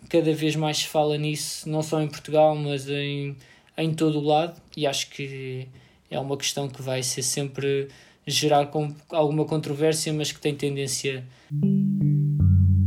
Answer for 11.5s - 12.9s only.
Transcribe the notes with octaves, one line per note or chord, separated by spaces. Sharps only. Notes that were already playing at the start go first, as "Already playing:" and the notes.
Already playing: D3
G3
D3
F#2